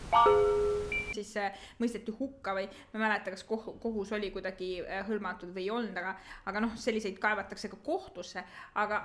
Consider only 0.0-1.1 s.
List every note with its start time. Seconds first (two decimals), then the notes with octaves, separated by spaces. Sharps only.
0.13 F5 A5 A#5 D6
0.26 G#4
0.92 D7